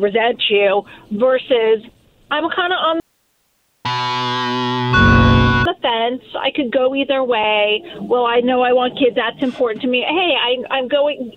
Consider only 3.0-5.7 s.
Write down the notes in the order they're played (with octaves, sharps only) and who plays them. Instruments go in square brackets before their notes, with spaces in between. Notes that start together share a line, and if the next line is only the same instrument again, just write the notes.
[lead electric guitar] B2
[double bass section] F#1 B1 [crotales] C#6 F#6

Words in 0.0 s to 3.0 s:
resent you. Versus I'm kind of on